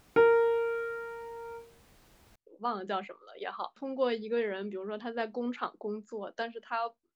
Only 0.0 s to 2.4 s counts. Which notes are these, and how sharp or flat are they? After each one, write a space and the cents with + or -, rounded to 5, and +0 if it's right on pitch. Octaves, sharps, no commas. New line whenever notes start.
A#4 -10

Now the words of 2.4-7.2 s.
忘了叫什么了也好，通过一个人，比如说他在工厂工作，但是他